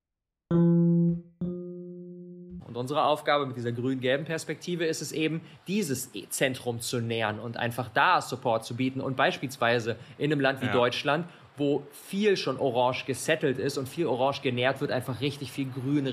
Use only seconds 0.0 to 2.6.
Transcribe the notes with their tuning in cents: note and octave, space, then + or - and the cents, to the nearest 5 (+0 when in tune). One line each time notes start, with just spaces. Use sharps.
F3 -45
F3 +25